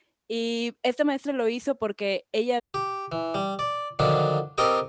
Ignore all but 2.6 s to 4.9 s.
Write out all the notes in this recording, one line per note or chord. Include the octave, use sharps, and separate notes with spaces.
G4
E3
G3
D5
D3 D#3 F3 F#3 D4
C4 G4 A4 A#4 D#5 G5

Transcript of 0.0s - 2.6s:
Y esta maestra lo hizo porque ella